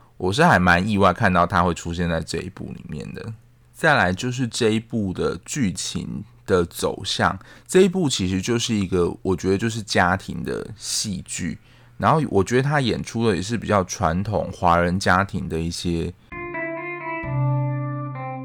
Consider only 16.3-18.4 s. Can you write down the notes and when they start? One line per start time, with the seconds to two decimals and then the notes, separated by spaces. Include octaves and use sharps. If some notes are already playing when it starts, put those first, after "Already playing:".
16.32 D3 F4
16.54 E4
16.77 F4
17.01 E4
17.23 C3 D4
18.15 C4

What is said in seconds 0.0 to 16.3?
我是还蛮意外看到他会出现在这一部里面的。再来就是这一部的剧情的走向，这一部其实就是一个，我觉得就是家庭的戏剧。然后我觉得他演出的也是比较传统华人家庭的一些